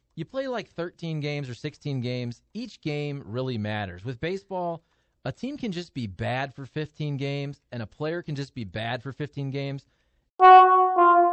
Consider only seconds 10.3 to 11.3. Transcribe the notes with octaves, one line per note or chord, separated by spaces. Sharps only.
F#4
F4